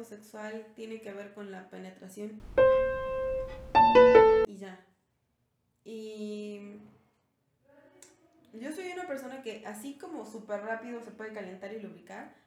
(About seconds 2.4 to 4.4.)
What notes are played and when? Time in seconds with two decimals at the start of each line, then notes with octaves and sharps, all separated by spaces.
2.58 C5
3.75 A5
3.95 B4
4.15 A4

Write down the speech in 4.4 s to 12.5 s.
y ya. Y yo soy una persona que así como súper rápido se puede calentar y lubricar,